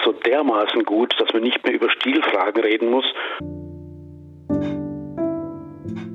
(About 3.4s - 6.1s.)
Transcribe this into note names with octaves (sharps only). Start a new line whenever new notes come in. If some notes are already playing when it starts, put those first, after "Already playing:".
Already playing: F2 D3 F3 D4
E2 D3 G3 D4
E4
A2 F3